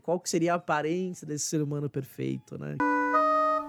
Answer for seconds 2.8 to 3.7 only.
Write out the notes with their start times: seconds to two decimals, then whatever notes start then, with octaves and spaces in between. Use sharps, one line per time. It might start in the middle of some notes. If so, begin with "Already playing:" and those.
Already playing: D4 B4
3.13 D#5